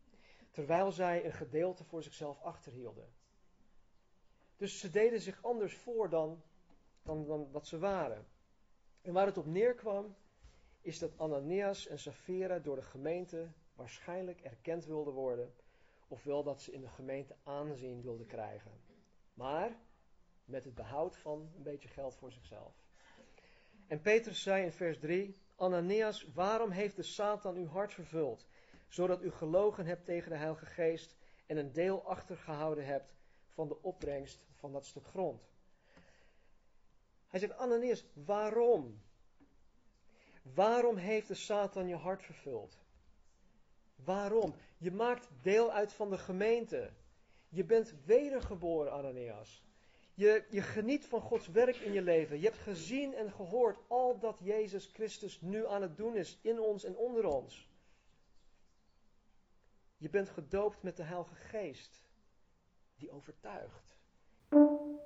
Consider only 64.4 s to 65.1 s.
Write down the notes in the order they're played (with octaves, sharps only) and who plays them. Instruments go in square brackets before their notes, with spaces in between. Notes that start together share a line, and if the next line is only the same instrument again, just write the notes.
[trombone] D4